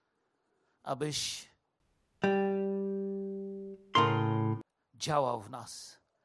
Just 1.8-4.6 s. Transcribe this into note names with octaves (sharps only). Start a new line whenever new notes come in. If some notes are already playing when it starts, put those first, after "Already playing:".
G3
A2 C#3 A#4 C6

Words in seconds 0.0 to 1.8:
abyś